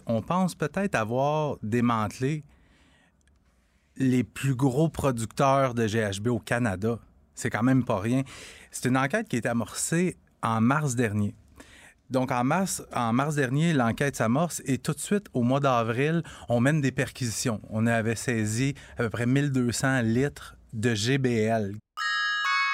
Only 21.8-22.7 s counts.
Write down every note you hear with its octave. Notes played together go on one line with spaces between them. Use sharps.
D#6 E6 G#6 A#6
C#6 D#6 F#6 C#7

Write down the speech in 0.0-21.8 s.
on pense peut-être avoir démantelé les plus gros producteurs de GHB au Canada. C'est quand même pas rien. C'est une enquête qui a été amorcée en mars dernier. Donc, en mars, en mars dernier, l'enquête s'amorce et tout de suite, au mois d'avril, on mène des perquisitions. On avait saisi à peu près 1200 litres de GBL,